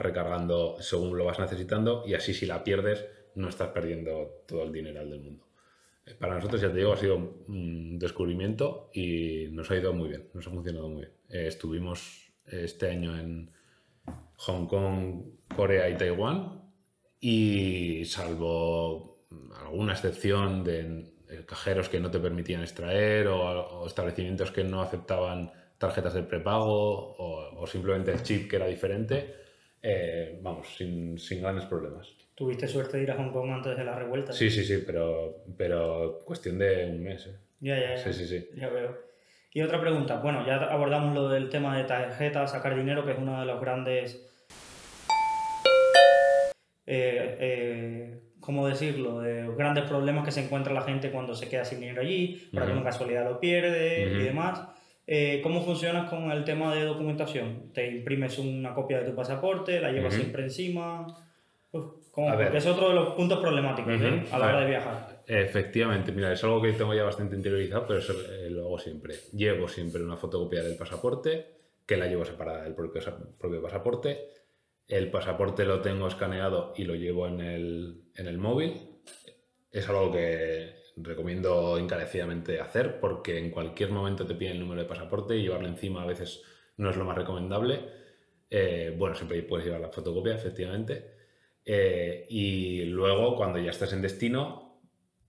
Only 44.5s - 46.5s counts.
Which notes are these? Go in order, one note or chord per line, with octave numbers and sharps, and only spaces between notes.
A5
C5
C#5 F5 A6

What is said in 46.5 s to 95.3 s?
eh, eh, ¿cómo decirlo?, de los grandes problemas que se encuentra la gente cuando se queda sin dinero allí, para que Ujú. una casualidad lo pierde Ujú. y demás. Eh, ¿Cómo funcionas con el tema de documentación? ¿Te imprimes una copia de tu pasaporte, la llevas Ujú. siempre encima? Es otro de los puntos problemáticos. ¿eh? a la A hora ver. de viajar. Efectivamente, mira, es algo que tengo ya bastante interiorizado, pero eso eh, lo hago siempre. Llevo siempre una fotocopia del pasaporte, que la llevo separada del propio pasaporte. El pasaporte lo tengo escaneado y lo llevo en el, en el móvil. Es algo que recomiendo encarecidamente hacer porque en cualquier momento te piden el número de pasaporte y llevarlo encima a veces no es lo más recomendable. Eh, bueno, siempre puedes llevar la fotocopia, efectivamente. Eh, y luego, cuando ya estás en destino,